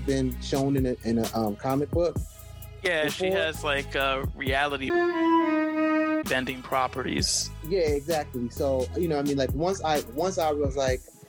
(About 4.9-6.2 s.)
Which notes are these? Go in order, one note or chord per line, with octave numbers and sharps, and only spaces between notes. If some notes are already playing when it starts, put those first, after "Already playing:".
Already playing: F4
E4
D#4
D#4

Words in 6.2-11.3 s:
bending properties. Yeah, exactly. So you know, I mean, like once I once I was like,